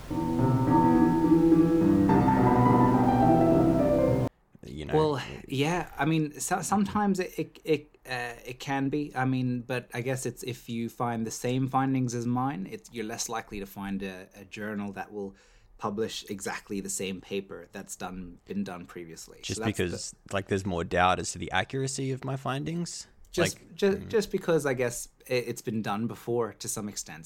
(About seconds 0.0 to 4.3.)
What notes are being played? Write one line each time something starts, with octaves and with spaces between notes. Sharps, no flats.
E2
C3
E2
E3
E3
E3
G2
C2 A5
A5
B2
B5
C2 B5
A5
B2 G5
G5
E3 E5
E5
C2
E5
C2 D5
B4
C5
C3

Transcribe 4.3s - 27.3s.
you know. Well, yeah. I mean, so, sometimes it it it, uh, it can be. I mean, but I guess it's if you find the same findings as mine, it's you're less likely to find a, a journal that will publish exactly the same paper that's done been done previously. So just the- because like there's more doubt as to the accuracy of my findings. Just like, just, just because I guess it, it's been done before to some extent,